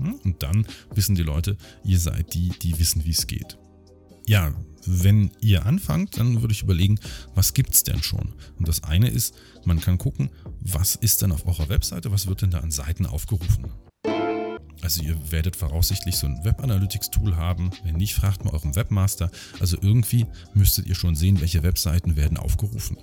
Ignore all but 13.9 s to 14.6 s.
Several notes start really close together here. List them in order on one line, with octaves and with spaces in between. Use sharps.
A4 E4 F4